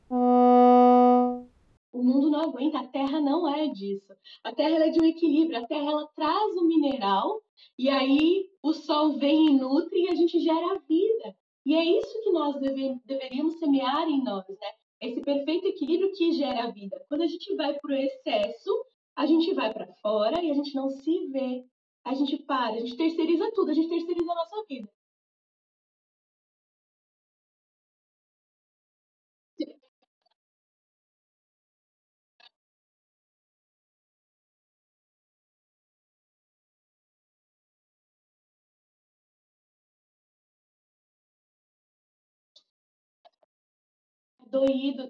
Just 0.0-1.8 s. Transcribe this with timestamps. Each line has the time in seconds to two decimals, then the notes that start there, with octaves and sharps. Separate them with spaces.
0.13 B3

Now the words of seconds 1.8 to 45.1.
O mundo não aguenta, a Terra não é disso. A Terra é de um equilíbrio, a Terra ela traz o mineral e aí o Sol vem e nutre e a gente gera a vida. E é isso que nós deve, deveríamos semear em nós, né? Esse perfeito equilíbrio que gera a vida. Quando a gente vai para o excesso, a gente vai para fora e a gente não se vê. A gente para, a gente terceiriza tudo, a gente terceiriza a nossa vida. Doído.